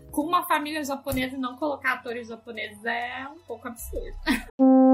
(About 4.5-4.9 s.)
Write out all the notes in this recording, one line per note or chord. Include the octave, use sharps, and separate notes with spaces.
C4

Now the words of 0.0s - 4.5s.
com uma família japonesa e não colocar atores japoneses é um pouco absurdo.